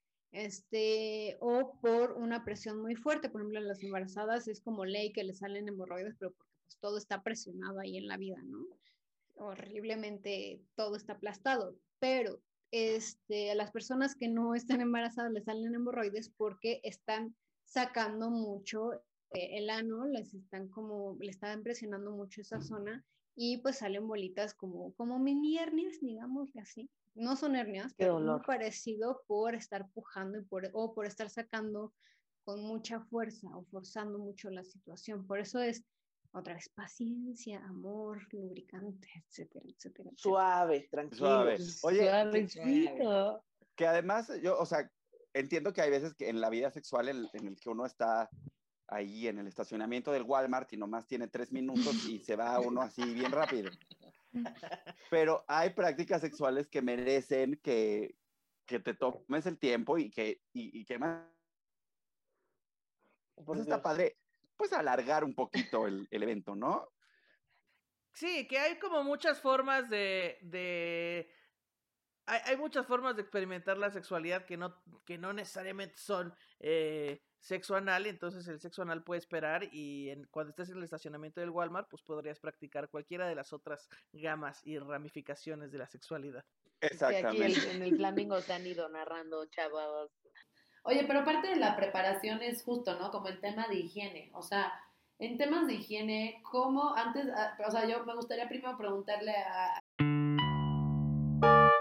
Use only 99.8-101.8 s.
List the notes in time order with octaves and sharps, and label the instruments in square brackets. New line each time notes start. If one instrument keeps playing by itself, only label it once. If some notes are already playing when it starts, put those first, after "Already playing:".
[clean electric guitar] D3
D2 B5
[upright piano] A#4 G#5 [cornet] D5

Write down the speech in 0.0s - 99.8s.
Este, o por una presión muy fuerte. Por ejemplo, en las embarazadas es como ley que le salen hemorroides, pero porque pues, todo está presionado ahí en la vida, ¿no? Horriblemente todo está aplastado. Pero este, a las personas que no están embarazadas les salen hemorroides porque están sacando mucho el ano, les están como, le están presionando mucho esa zona y pues salen bolitas como, como mini hernias, digámosle así. No son hernias, Qué pero muy parecido por estar pujando y por, o por estar sacando con mucha fuerza o forzando mucho la situación. Por eso es otra vez paciencia, amor, lubricante, etcétera, etcétera. etcétera. Suave, tranquilo. Suave. Oye, Suavecito. que además yo, o sea, entiendo que hay veces que en la vida sexual en, en el que uno está ahí en el estacionamiento del Walmart y nomás tiene tres minutos y se va uno así bien rápido. Pero hay prácticas sexuales que merecen que, que te tomes el tiempo y que, y, y que más... Pues está padre, pues alargar un poquito el, el evento, ¿no? Sí, que hay como muchas formas de... de... Hay, hay muchas formas de experimentar la sexualidad que no, que no necesariamente son eh, sexo anal, entonces el sexo anal puede esperar y en- cuando estés en el estacionamiento del Walmart, pues podrías practicar cualquiera de las otras gamas y ramificaciones de la sexualidad. Que aquí el- Exactamente. en el Flamingo te han ido narrando, chavos. Oye, pero parte de la preparación es justo, ¿no? Como el tema de higiene. O sea, en temas de higiene, ¿cómo antes, ah, o sea, yo me gustaría primero preguntarle a,